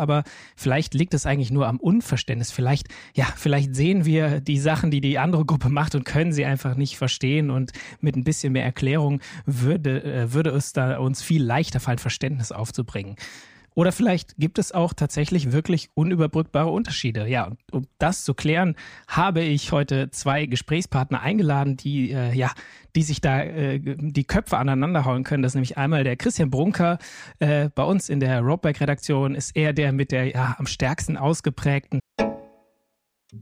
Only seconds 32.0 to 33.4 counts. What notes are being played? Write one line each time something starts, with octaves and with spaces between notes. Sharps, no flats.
D#3 A3 C#4 D#4 E4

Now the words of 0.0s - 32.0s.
aber vielleicht liegt es eigentlich nur am Unverständnis. Vielleicht, ja, vielleicht sehen wir die Sachen, die die andere Gruppe macht und können sie einfach nicht verstehen und mit ein bisschen mehr Erklärung würde, äh, würde es da uns viel leichter fallen, Verständnis aufzubringen. Oder vielleicht gibt es auch tatsächlich wirklich unüberbrückbare Unterschiede. Ja, und um das zu klären, habe ich heute zwei Gesprächspartner eingeladen, die äh, ja, die sich da äh, die Köpfe aneinanderhauen können. Das ist nämlich einmal der Christian Brunker äh, bei uns in der Roadbike-Redaktion ist er der mit der ja am stärksten ausgeprägten